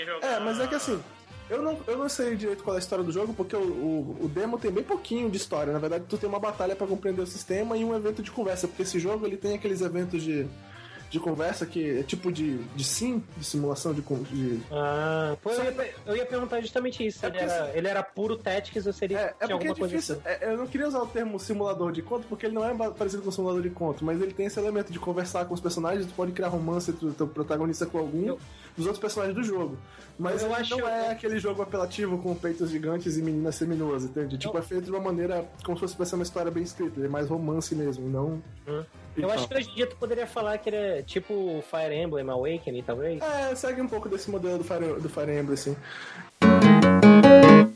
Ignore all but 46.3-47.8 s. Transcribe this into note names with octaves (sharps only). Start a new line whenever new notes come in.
F#2 A3
D#3 G#3
F#2
D#3 G#3
F#2 C#4
D#3
G#3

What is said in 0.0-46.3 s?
jogar. É, mas é que assim, Eu não, eu não sei direito qual é a história do jogo, porque o, o, o demo tem bem pouquinho de história. Na verdade, tu tem uma batalha pra compreender o sistema e um evento de conversa, porque esse jogo ele tem aqueles eventos de, de conversa que é tipo de, de sim, de simulação de. de... Ah, pô, eu, ia, eu ia perguntar justamente isso. É Ele, era, ele era puro Tactics ou seria É, é porque é difícil. assim? é, eu não queria usar o termo simulador de conto, porque ele não é parecido com simulador de conto, mas ele tem esse elemento de conversar com os personagens, tu pode criar romance entre o teu protagonista com algum Eu- dos outros personagens do jogo. Mas Eu acho- não é aquele jogo apelativo com peitos gigantes e meninas seminuas, entende? Tipo, é feito de uma maneira como se fosse pra ser uma história bem escrita. Ele é mais romance mesmo, não. Hum. Eu acho que hoje em dia tu poderia falar que ele é tipo Fire Emblem Awakening, talvez. É, segue um pouco desse modelo do Fire, do Fire Emblem, assim.